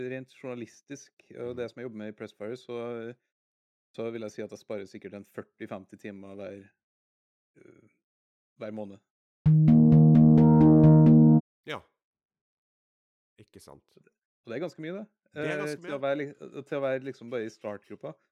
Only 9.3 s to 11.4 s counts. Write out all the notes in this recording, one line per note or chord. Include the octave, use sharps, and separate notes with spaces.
D#3
A#3
D#3
A#3
A#4
D#4
D#3
A#3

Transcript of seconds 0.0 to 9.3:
rent journalistisk, og det som jeg jobber med i Pressfire, så, så vil jeg si at jeg sparer sikkert en 40-50 timer hver, hver måned.